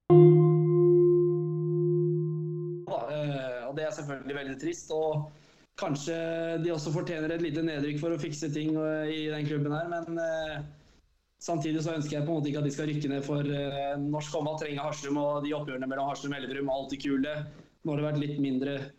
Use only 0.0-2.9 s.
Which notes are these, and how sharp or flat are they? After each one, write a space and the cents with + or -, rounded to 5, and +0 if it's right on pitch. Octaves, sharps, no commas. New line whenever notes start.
D#3 +0 F4 +10 C6 +0